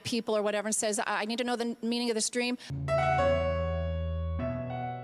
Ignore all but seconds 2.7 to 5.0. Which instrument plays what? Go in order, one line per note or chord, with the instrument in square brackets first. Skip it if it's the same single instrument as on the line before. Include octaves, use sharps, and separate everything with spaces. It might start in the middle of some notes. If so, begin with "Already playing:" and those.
Already playing: [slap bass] E2 C#3 A3 C#4
[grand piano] E5
F#5
E5
[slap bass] E2 E3 B3 [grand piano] C#5
[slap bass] B2 B3 [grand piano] E5
[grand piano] F#5